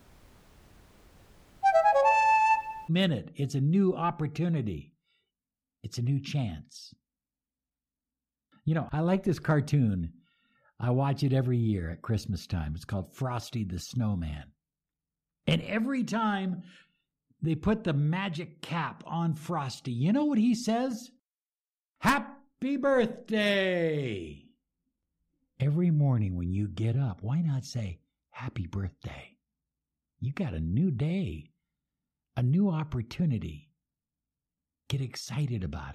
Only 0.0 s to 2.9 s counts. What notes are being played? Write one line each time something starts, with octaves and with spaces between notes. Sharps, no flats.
G5
E5
G#5
C#5
A5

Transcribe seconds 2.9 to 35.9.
minute. It's a new opportunity. It's a new chance. You know, I like this cartoon. I watch it every year at Christmas time. It's called Frosty the Snowman. And every time they put the magic cap on Frosty, you know what he says? Happy birthday! Every morning when you get up, why not say, Happy birthday? You got a new day, a new opportunity. Get excited about